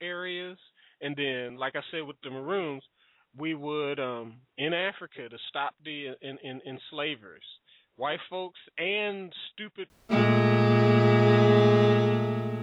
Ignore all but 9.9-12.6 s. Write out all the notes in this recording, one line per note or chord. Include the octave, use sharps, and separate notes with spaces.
A#2 G#3 A3